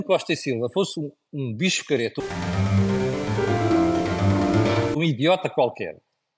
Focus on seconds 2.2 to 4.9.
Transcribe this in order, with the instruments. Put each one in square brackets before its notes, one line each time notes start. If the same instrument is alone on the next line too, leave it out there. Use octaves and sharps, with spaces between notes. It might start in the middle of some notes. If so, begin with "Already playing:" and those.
Already playing: [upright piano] G4
[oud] F2
F2
G2
G2
A#2
C3
C3
D3
A2
[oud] A#2 [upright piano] G4
[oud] A2 [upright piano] F4
[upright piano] E4
[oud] F2 [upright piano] F4
[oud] F2 [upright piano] F4
[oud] F2
[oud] G2 [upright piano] D4
[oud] E2
[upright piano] F4
[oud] F2 [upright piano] E4
[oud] A2
[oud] A#2 [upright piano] E4
[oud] A#2 [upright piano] E4